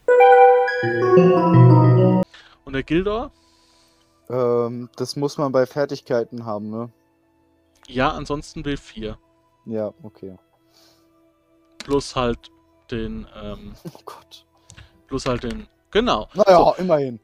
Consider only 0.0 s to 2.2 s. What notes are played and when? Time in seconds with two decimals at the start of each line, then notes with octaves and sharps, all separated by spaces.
0.08 B4
0.20 G5
0.32 B4
0.68 G#6
0.83 A#2
1.02 F#4
1.17 F3
1.37 E4
1.54 B2
1.70 D#4
1.84 B2
1.97 F#3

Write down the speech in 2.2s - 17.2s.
Und der Gildor, ähm, das muss man bei Fertigkeiten haben, ne? ja, ansonsten W4. Ja, okay. Plus halt den, ähm, Oh Gott. plus halt den. Genau. Naja, immerhin.